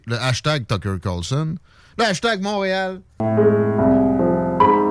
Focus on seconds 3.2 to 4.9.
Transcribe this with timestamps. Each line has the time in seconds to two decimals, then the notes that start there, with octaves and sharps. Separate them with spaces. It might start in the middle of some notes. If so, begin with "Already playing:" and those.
Already playing: A2
3.37 G#3
3.78 C2
4.19 F3
4.60 G#2 B5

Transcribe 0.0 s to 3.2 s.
le hashtag Tucker Carlson, le hashtag Montréal,